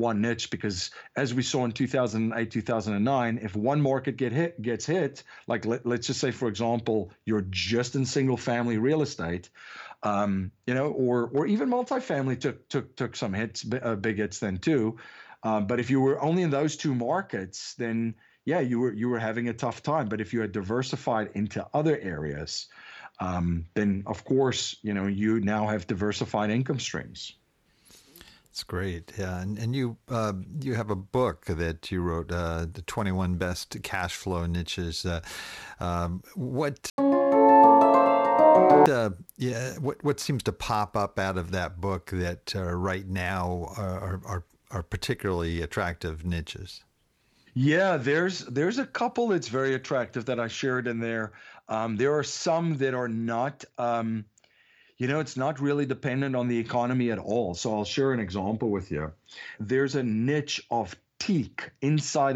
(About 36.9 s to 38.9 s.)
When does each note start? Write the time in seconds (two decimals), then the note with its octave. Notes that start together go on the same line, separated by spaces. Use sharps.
36.98 C#4
37.12 F4
37.32 A4
37.49 A5
37.63 A#3
37.81 E5
37.94 C5
38.06 F5
38.25 A#5
38.39 D#4
38.55 F#3
38.70 D3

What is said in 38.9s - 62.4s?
uh, yeah, what what seems to pop up out of that book that uh, right now are, are are particularly attractive niches? Yeah, there's there's a couple that's very attractive that I shared in there. Um, there are some that are not. Um, you know, it's not really dependent on the economy at all. So I'll share an example with you. There's a niche of teak inside